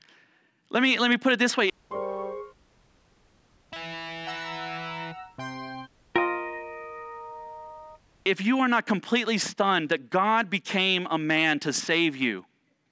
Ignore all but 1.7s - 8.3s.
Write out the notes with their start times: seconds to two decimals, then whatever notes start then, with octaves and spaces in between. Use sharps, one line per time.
1.91 G3 G#4 A#4 C5 D5 C6 C#6
3.73 E3 E4
4.27 F#5 A#5 E6
5.38 C3 G5 C6
6.16 F4 A#4 D#5